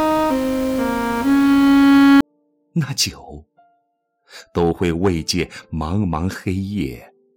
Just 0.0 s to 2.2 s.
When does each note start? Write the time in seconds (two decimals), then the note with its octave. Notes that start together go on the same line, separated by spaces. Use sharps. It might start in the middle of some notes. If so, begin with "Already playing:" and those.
Already playing: D#4
0.30 C4
0.78 A#3
1.24 C#4